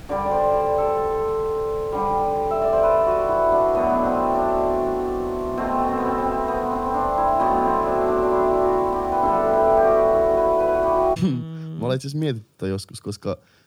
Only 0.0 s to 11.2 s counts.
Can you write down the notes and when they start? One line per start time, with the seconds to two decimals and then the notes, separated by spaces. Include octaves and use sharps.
0.09 D3 G3 D5
0.26 D5
0.31 C5
0.78 A4
1.92 D3 G3
2.51 E5
2.62 D5
2.73 C5
2.83 B4
3.06 F#4
3.28 E4
3.52 D4
3.75 B2 F#3 A3 B3
3.95 D4
4.05 C4
4.35 D4
5.57 B2 A3 C4
5.88 C4
5.97 B3
6.05 C4
6.18 C4
6.48 B3
6.71 C4
6.85 C4
6.94 D4
7.18 E4
7.40 B2 F#3 A3 B3
7.63 C4
7.86 D4
8.08 D4
8.23 D4
8.31 E4
8.51 E4
8.62 F#4
8.92 G4
9.12 B4
9.23 D3 G3 A4
9.53 G4
9.77 G4
9.84 F#4
10.14 E4
10.37 B4
10.60 B4
10.75 F#4
10.83 G4
10.95 F#4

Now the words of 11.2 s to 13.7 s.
hmm. Mä olen itse asiassa mietitty joskus, koska